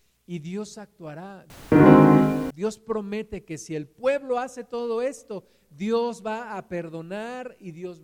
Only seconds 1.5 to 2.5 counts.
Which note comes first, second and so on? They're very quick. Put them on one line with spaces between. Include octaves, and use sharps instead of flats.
D#3 D3 F#4 G#3 C4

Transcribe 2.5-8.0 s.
Dios promete que si el pueblo hace todo esto, Dios va a perdonar y Dios